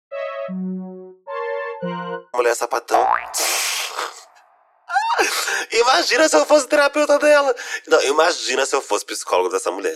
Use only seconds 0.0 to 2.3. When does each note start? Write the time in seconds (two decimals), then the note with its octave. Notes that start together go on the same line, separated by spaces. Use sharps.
0.11 C#5 D#5 E5
0.48 F#3
1.26 A#4 C#5 A5 C6
1.80 F3 A#4 C5 F#6